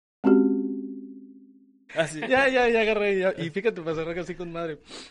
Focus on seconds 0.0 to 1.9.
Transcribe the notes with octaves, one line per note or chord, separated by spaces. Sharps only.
G#3 C4 C#4 F#4 G4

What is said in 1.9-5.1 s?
Así. Ya, ya, ya agarré. ya. Y fíjate, pasar así con madre.